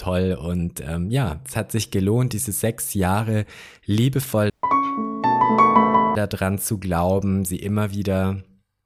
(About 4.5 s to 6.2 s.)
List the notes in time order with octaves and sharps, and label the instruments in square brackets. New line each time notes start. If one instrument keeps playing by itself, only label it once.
[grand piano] B5
C#4 C#6
A3
B2 A5
B5
A3
C#6
A3 B5
B5